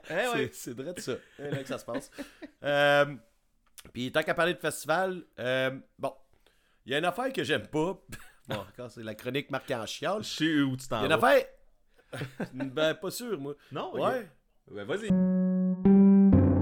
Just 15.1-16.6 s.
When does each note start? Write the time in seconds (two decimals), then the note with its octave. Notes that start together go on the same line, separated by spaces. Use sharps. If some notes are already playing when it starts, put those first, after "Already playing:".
Already playing: F#3
15.85 G3
16.32 F#2 D3 C4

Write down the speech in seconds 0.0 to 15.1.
Eh ouais. C'est- C'est vrai de ça. C'est là que ça se passe. Euh, Puis tant qu'à parler de festival, euh, bon, il y a une affaire que j'aime pas. Bon, encore, c'est la chronique marquée en chiale. Je sais où tu Il t'en y a une vas. affaire. ben, pas sûr, moi. Non. Ouais. Ben, vas-y.